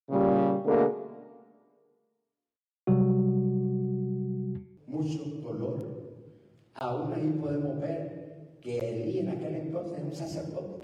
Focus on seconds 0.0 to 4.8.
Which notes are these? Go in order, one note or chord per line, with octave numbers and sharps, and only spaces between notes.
A#2 C#3 G3
B2 D3 A3 A#3 G#4 A#4
C3 F#3 G3 F#4